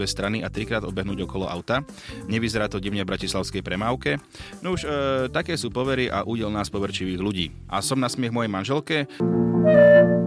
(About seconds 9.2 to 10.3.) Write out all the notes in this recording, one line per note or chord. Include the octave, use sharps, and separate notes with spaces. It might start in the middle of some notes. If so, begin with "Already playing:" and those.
Already playing: A#2 F3 A3
A#2
F3 A3
D#5
A#2 D5
F3 A3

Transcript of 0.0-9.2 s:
strany a trikrát obehnúť okolo auta? Nevyzerá to divne v bratislavskej premávke? No už e, také sú povery a údel nás poverčivých ľudí. A som na smiech mojej manželke?